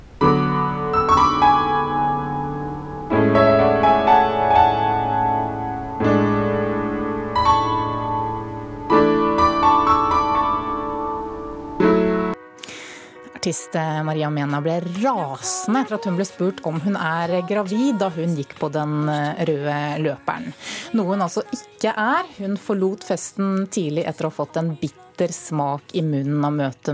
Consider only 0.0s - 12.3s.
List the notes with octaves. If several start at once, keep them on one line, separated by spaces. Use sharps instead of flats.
D3 F#3 B3 B5 D6
E6
C#6 E6
B5 D6
G#5 B5
A2 G#3 C#4 E4
C#5 E5
E5
D5 F#5
E5 G#5
F#5 A5
G#5
F#5 A5
A2 G#3 D4
B5
A5 C#6
E3 A3 D4 B5 D6
B5 D6
A5 C#6
C#6 E6
B5 D6
A5 C#6
F#3 A3 E4